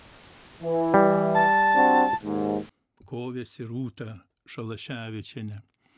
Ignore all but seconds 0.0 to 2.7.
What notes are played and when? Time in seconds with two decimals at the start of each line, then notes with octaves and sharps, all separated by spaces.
0.63 E3
0.94 G3
1.34 A5
1.75 C4 D4 F#4
2.23 D#2 G#2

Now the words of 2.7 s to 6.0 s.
kovėsi Rūta Šalaševičiane.